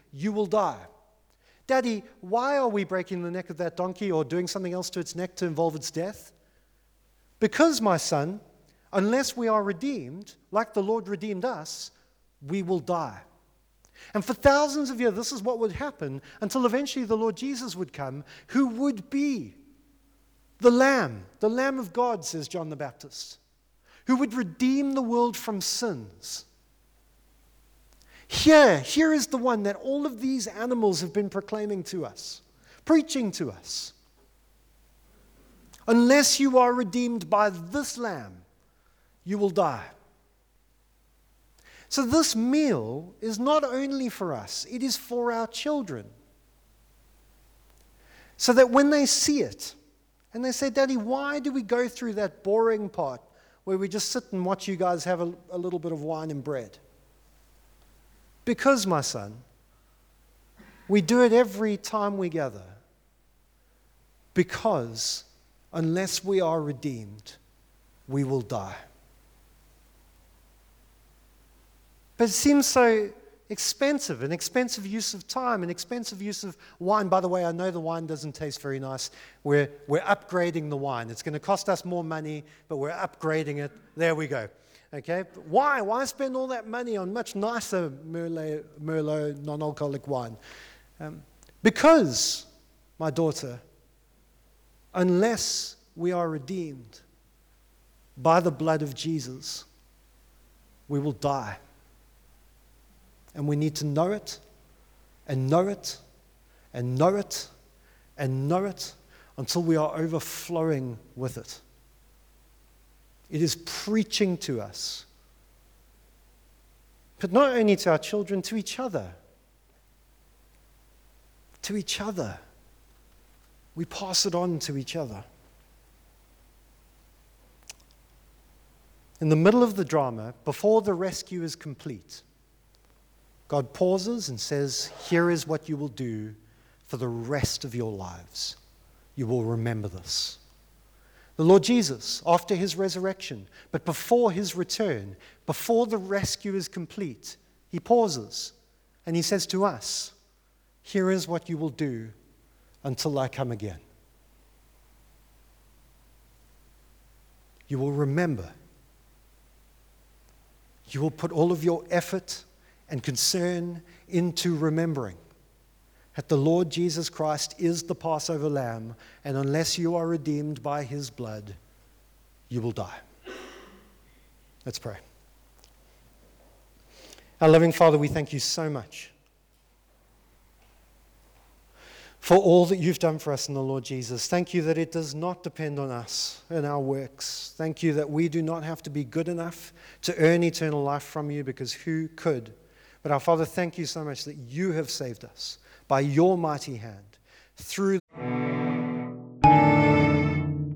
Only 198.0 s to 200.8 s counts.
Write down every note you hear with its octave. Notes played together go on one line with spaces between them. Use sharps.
B2 D3 E3
F2 A2 D3 D#3 D4 A4 G#5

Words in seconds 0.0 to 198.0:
you will die. Daddy, why are we breaking the neck of that donkey or doing something else to its neck to involve its death? Because, my son, unless we are redeemed, like the Lord redeemed us, we will die. And for thousands of years, this is what would happen until eventually the Lord Jesus would come, who would be the Lamb, the Lamb of God, says John the Baptist, who would redeem the world from sins. Here, here is the one that all of these animals have been proclaiming to us, preaching to us. Unless you are redeemed by this Lamb, you will die. So, this meal is not only for us, it is for our children. So that when they see it, and they say, Daddy, why do we go through that boring part where we just sit and watch you guys have a, a little bit of wine and bread? Because, my son, we do it every time we gather. Because unless we are redeemed, we will die. But it seems so expensive, an expensive use of time, an expensive use of wine. By the way, I know the wine doesn't taste very nice. We're, we're upgrading the wine. It's going to cost us more money, but we're upgrading it. There we go. Okay? But why? Why spend all that money on much nicer Merlot, Merlot non alcoholic wine? Um, because, my daughter, unless we are redeemed by the blood of Jesus, we will die. And we need to know it and know it and know it and know it until we are overflowing with it. It is preaching to us, but not only to our children, to each other. To each other. We pass it on to each other. In the middle of the drama, before the rescue is complete, God pauses and says, Here is what you will do for the rest of your lives. You will remember this. The Lord Jesus, after his resurrection, but before his return, before the rescue is complete, he pauses and he says to us, Here is what you will do until I come again. You will remember. You will put all of your effort and concern into remembering that the Lord Jesus Christ is the Passover lamb, and unless you are redeemed by his blood, you will die. Let's pray. Our loving Father, we thank you so much for all that you've done for us in the Lord Jesus. Thank you that it does not depend on us and our works. Thank you that we do not have to be good enough to earn eternal life from you because who could? But our Father, thank you so much that you have saved us by your mighty hand through